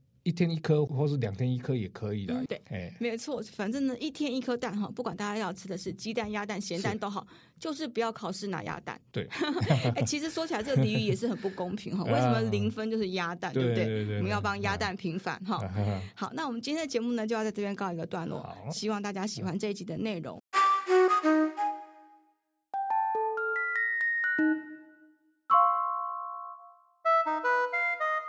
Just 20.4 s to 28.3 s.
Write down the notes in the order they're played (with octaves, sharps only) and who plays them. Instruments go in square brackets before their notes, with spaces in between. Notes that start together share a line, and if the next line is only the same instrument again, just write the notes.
[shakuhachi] D6
F#4
D#6
D#4
G#5
[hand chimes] G5
A5
A4
F6
B6
A#6
A#6
F#6
D#4
[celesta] F5 C6 C#6 E6
[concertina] E5
D#4
B4
F5
D#5